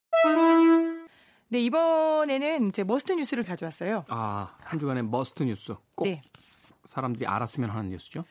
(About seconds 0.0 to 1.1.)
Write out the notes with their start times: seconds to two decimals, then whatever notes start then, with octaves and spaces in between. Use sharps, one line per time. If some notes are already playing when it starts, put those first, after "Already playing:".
0.13 E5
0.24 D#4
0.35 E4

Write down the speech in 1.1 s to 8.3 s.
네, 이번에는 이제 must 뉴스를 가져왔어요. 아, 한 주간의 must 뉴스. 꼭 네. 사람들이 알았으면 하는 뉴스죠.